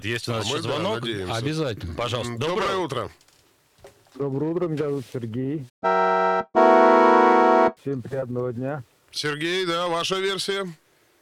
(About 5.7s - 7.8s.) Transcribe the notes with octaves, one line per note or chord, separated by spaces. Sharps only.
F#3 A#4 E5 G5
A3 B3 E4 F#4 A#4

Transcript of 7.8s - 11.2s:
Всем приятного дня. Сергей, да, ваша версия?